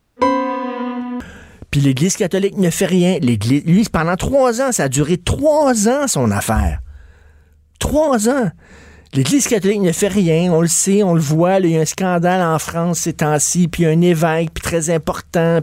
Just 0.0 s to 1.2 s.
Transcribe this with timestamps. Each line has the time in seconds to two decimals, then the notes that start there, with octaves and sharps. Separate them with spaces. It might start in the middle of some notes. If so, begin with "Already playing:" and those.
0.22 B3 C#4 C5 B5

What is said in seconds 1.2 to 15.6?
Puis l'Église catholique ne fait rien. L'Église, lui, pendant trois ans, ça a duré trois ans son affaire. Trois ans. L'Église catholique ne fait rien, on le sait, on le voit. il y a un scandale en France ces temps-ci, puis un évêque, puis très important,